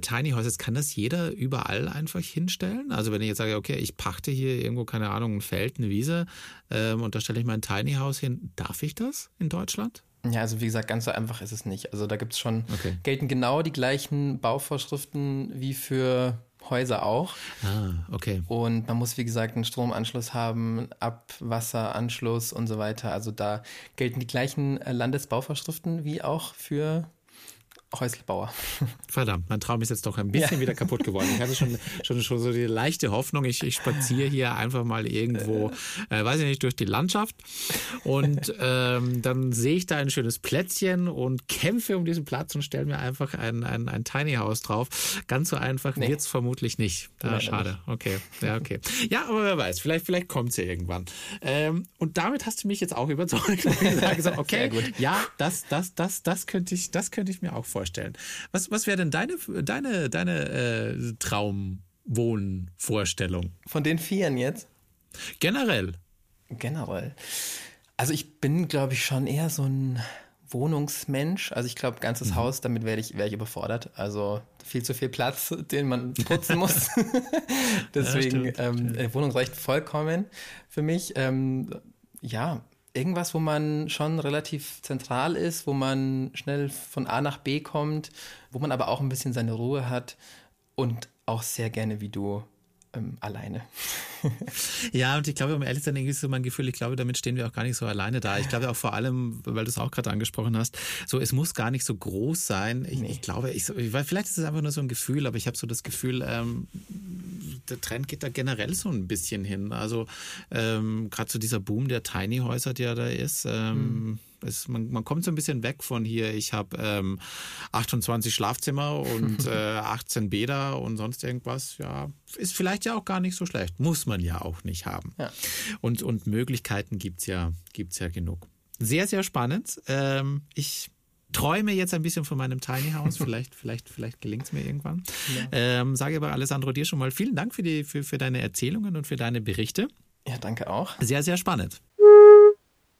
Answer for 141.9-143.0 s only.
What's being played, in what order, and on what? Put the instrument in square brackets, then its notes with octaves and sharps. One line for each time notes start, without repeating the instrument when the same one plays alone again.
[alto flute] G#4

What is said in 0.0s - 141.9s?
Tiny Houses kann das jeder überall einfach hinstellen? Also wenn ich jetzt sage, okay, ich pachte hier irgendwo, keine Ahnung, ein Feld, eine Wiese ähm, und da stelle ich mein Tiny House hin, darf ich das in Deutschland? Ja, also wie gesagt, ganz so einfach ist es nicht. Also da gibt es schon, okay. gelten genau die gleichen Bauvorschriften wie für Häuser auch. Ah, okay. Und man muss, wie gesagt, einen Stromanschluss haben, Abwasseranschluss und so weiter. Also da gelten die gleichen äh, Landesbauvorschriften wie auch für Häuslebauer. Verdammt, mein Traum ist jetzt doch ein bisschen ja. wieder kaputt geworden. Ich hatte schon, schon, schon so die leichte Hoffnung, ich, ich spaziere hier einfach mal irgendwo, äh, weiß ich nicht, durch die Landschaft und ähm, dann sehe ich da ein schönes Plätzchen und kämpfe um diesen Platz und stelle mir einfach ein, ein, ein Tiny House drauf. Ganz so einfach nee. wird's vermutlich nicht. Ah, schade. Okay. Ja, okay. Ja, aber wer weiß, vielleicht, vielleicht kommt's ja irgendwann. Ähm, und damit hast du mich jetzt auch überzeugt. gesagt, okay, ja, das, das, das, das könnte ich, das könnte ich mir auch vorstellen vorstellen. Was, was wäre denn deine, deine, deine äh, Traumwohnvorstellung? Von den Vieren jetzt? Generell. Generell. Also ich bin, glaube ich, schon eher so ein Wohnungsmensch. Also ich glaube, ganzes mhm. Haus, damit wäre ich, wäre ich überfordert. Also viel zu viel Platz, den man putzen muss. Deswegen ja, ähm, Wohnung reicht vollkommen für mich. Ähm, ja, irgendwas, wo man schon relativ zentral ist, wo man schnell von A nach B kommt, wo man aber auch ein bisschen seine Ruhe hat und auch sehr gerne wie du ähm, alleine. ja, und ich glaube, um ehrlich zu sein, ist so mein Gefühl, ich glaube, damit stehen wir auch gar nicht so alleine da. Ich glaube auch vor allem, weil du es auch gerade angesprochen hast, so es muss gar nicht so groß sein. Ich, nee. ich glaube, ich, vielleicht ist es einfach nur so ein Gefühl, aber ich habe so das Gefühl, ähm, der Trend geht da generell so ein bisschen hin. Also ähm, gerade so dieser Boom der Tiny Häuser, der da ist. Ähm, mhm es, man, man kommt so ein bisschen weg von hier, ich habe ähm, 28 Schlafzimmer und äh, 18 Bäder und sonst irgendwas. Ja, ist vielleicht ja auch gar nicht so schlecht. Muss man ja auch nicht haben. Ja. Und, und Möglichkeiten gibt's ja, gibt's ja genug. Sehr, sehr spannend. Ähm, ich träume jetzt ein bisschen von meinem Tiny House. Vielleicht, vielleicht, vielleicht gelingt's mir irgendwann. Ja. Ähm, sage aber Alessandro dir schon mal vielen Dank für, die, für, für deine Erzählungen und für deine Berichte. Ja, danke auch. Sehr, sehr spannend.